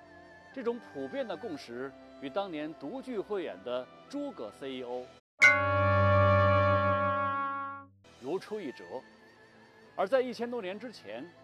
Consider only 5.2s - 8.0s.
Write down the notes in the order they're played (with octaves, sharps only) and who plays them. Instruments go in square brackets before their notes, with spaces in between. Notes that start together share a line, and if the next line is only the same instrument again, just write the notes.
[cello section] G2 [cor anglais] C#4 [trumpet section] D5 [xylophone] F#6 C7 C#7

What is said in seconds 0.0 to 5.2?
这种普遍的共识 与当年独具慧眼的诸葛 CEO